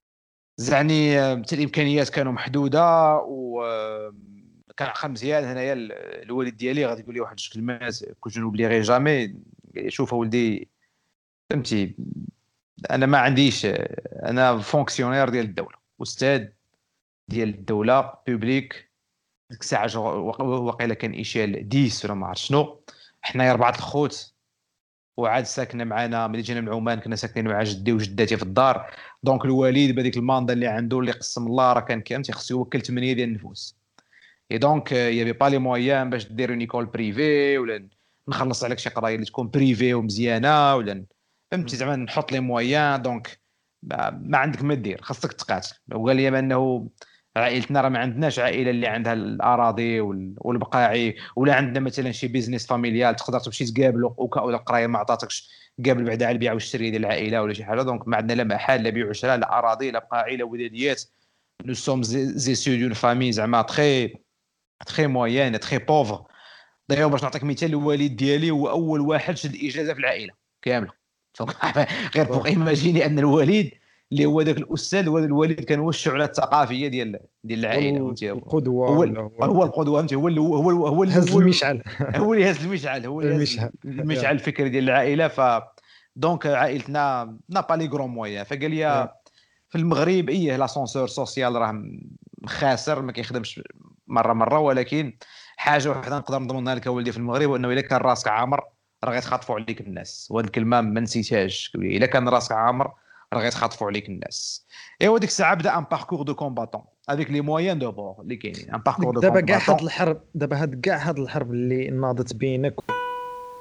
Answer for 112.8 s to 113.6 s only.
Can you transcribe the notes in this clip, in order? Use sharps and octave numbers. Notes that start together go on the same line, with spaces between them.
B4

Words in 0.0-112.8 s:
يعني الإمكانيات كانوا محدودة و كان عقل مزيان هنايا الوالد ديالي غادي يقول لي واحد جوج كلمات كنت n'oublierai jamais شوف ولدي فهمتي أنا ما عنديش أنا fonctionnaire ديال الدولة أستاذ ديال الدولة publique ديك الساعة واقيلا كان échelle 10 ولا ما عرفت شنو حنايا اربعه الخوت. وعاد ساكنة معنا ملي جينا من عمان كنا ساكنين مع جدي وجداتي في الدار. donc الوالد بهذيك ال mandat اللي عنده اللي قسم الله راه كان كان تيخصو يوكل 8 ديال النفوس. اي donc y avait pas les moyens باش دير une école privée ولا نخلص عليك شي قضايا اللي تكون privée ومزيانة ولا فهمتي؟ زعما نحط les moyens donc ما عندك ما دير خاصك تقاتل. وقال لي بأنه عائلتنا راه ما عندناش عائلة اللي عندها الأراضي والبقاعي ولا عندنا مثلا شي business familial تقدر تمشي تقابلو ولا القرايه ما عطاتكش قابل بعدا على البيع والشري ديال العائلة ولا شي حاجة. donc ما عندنا لا محل لا بيع وشراء لا أراضي لا بقاعي لا وداديات. nous sommes issus d'une famille زعما très très moyenne très pauvre d'ailleurs باش نعطيك مثال الوالد ديالي هو أول واحد شد إجازة في العائلة. كامله غير pour imaginer أن الوالد اللي هو ذاك الأستاذ الوالد كان هو الشعلة الثقافية ديال ديال العائلة فهمتي؟ القدوة هو هو؟ القدوة فهمتي؟ هو هو هو هز المشعل. هو اللي هز المشعل هو اللي هز المشعل. الفكري ديال العائلة. ف donc عائلتنا n'a pas les grands moyens فقال لي في المغرب et l'ascenseur social راه خاسر ما كيخدمش مرة مرة ولكن حاجة واحدة نقدر نضمنها لك ولدي في المغرب وأنه إلا كان راسك عامر راه غيتخاطفوا عليك الناس. وهذه الكلمة ما نسيتهاش إلا كان راسك عامر راه غيتخاطفوا عليك الناس. ايوا ديك الساعة بدأ un parcours de combattant avec les moyens du bord اللي كاينين. un parcours de دابا كاع هاد الحرب دابا هاد كاع هاد الحرب اللي ناضت بينك